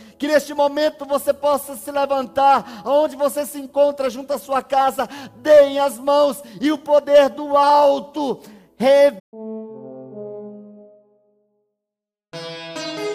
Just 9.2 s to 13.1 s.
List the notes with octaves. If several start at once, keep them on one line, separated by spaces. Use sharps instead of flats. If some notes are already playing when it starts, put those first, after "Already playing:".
A3
C3
G#3
E3
D#4
G#4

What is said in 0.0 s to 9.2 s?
Que neste momento você possa se levantar, onde você se encontra junto à sua casa, deem as mãos e o poder do alto